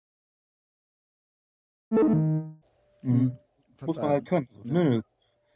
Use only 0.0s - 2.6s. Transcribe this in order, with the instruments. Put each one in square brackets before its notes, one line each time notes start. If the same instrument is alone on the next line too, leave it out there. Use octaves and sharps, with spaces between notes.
[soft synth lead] A3
A4
D#4
A3
D#3